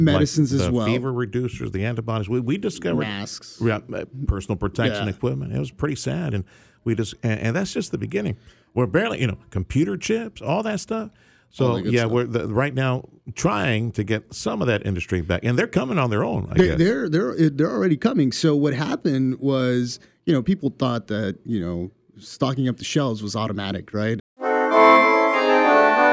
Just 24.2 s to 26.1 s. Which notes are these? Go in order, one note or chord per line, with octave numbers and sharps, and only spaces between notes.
C4 D#4 F#4 A4
A3 C4 E4 A4 C6 D6
C#4 E4 A4
C4 D#4 G#4 G#5 A#5
G5 A5
A3 D4 F#4
B3 D4 F#4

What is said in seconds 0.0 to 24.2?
me- medicines like as the well. Fever reducers, the antibodies. We, we discovered Masks. Yeah, uh, personal protection Yeah. equipment. It was pretty sad, and we just and, and that's just the beginning. We're barely, you know, computer chips, all that stuff. So All that good yeah, stuff. we're the, right now trying to get some of that industry back, and they're coming on their own. I they, guess. they're they're they're already coming. So what happened was, you know, people thought that you know stocking up the shelves was automatic, right?